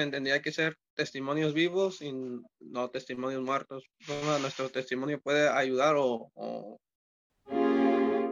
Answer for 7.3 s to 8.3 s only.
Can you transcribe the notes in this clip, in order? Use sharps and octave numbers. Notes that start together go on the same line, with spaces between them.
A#3 C#4 F4 G4 G#4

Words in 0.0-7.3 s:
entendía hay que ser testimonios vivos y no testimonios muertos. Nuestro testimonio puede ayudar o, o,